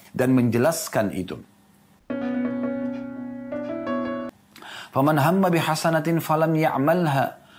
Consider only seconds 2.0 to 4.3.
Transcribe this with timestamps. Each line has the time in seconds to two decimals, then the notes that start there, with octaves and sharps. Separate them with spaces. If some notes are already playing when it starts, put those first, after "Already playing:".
2.10 B2 C#4
2.21 B3
2.34 B3
2.45 B2 C#4
2.63 C#4
2.81 B2
3.16 B2
3.52 B2 D4
3.69 E4
3.87 B2 C#5
4.05 C#5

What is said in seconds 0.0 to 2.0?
Dan menjelaskan itu.